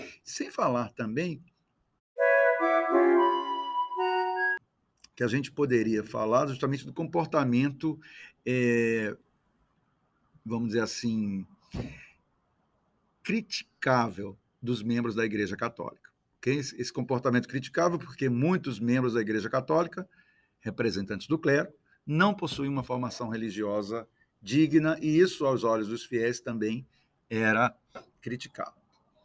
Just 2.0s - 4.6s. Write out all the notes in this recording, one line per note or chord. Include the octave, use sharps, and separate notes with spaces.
B4 C#5 E5
E4 E5 F#5 D6
C#4 F4 G4
B5
F#4 A#5
G#6